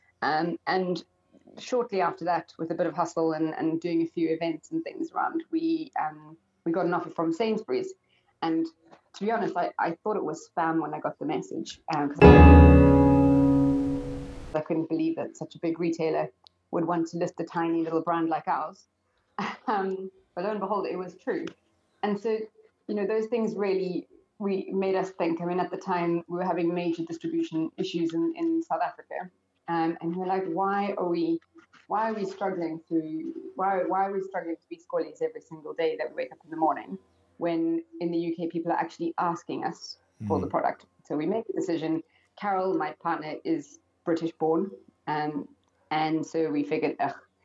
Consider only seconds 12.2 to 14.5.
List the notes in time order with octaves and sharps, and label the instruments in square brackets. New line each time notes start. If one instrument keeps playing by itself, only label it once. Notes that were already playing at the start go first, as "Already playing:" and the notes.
[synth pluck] D#2 F3 E7 [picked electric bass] C#3 [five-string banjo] B3 D4 G#4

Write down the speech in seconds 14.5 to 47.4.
um, I couldn't believe that such a big retailer would want to list a tiny little brand like ours. Um, but lo and behold, it was true. And so, you know, those things really we made us think. I mean, at the time, we were having major distribution issues in, in South Africa. Um, and we're like, why are we why are we struggling to why why are we struggling to be skollies every single day that we wake up in the morning when in the UK people are actually asking us for mm. the product. So we make a decision. Carol, my partner, is British born, um, and so we figured, ugh,